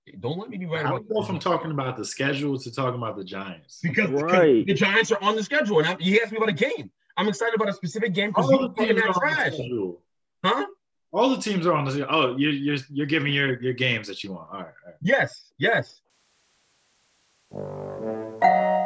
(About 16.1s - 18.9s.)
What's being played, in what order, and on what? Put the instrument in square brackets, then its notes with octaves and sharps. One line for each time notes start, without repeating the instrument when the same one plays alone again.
[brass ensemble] G1
A2
[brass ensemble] F#3 D#5 A#5 [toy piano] F5 F#5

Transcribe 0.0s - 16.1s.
don't let me be right How about we go from talking about the schedule to talking about the Giants? because, because Right. the Giants are on the schedule, and I'm, he asked me about a game. I'm excited about a specific game because All you're the talking teams are that on the trash, schedule. huh? All the teams are on the schedule. Oh, you're, you're, you're giving your, your games that you want. All right. All right. Yes, yes.